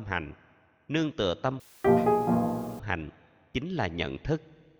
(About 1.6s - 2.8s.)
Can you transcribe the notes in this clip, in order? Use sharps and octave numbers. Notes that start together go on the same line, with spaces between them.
B1 A#2 F3 G4
G#4
B1 A#2 F3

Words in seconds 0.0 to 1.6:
hành. Nương tựa tâm